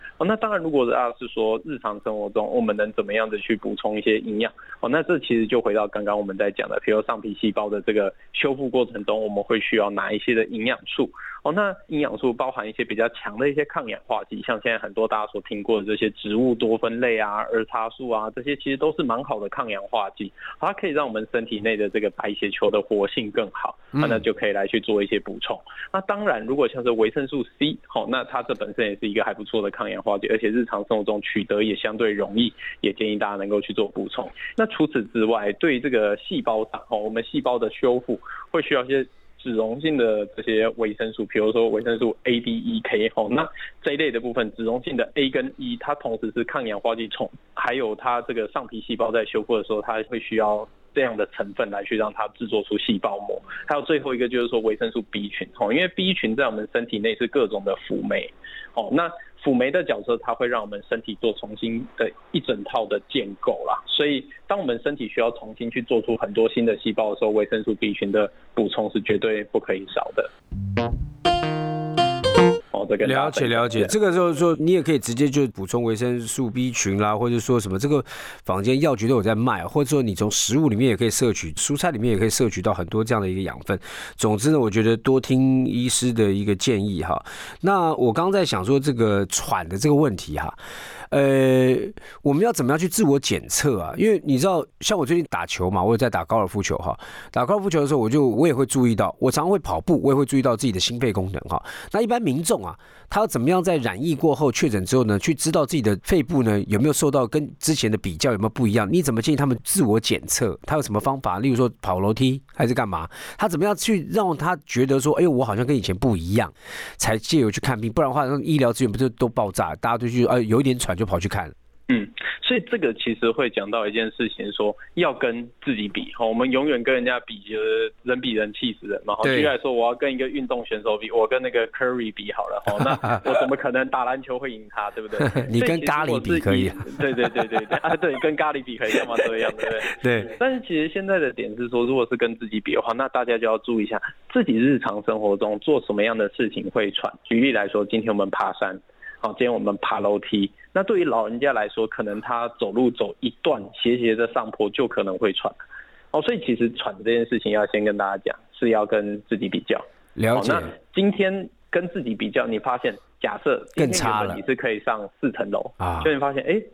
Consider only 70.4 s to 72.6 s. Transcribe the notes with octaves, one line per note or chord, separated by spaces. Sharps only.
G2
A#2
C3
D3
D#3 F4
D3
D#3
C3 F4
G2 C5
F3 A#4